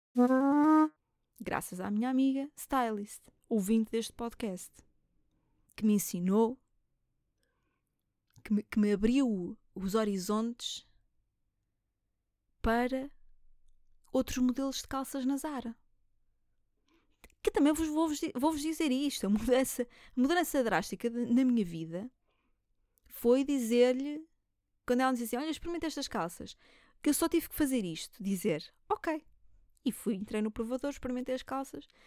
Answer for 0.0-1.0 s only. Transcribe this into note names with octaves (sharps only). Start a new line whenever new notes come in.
B3
C4
C#4
D4
D#4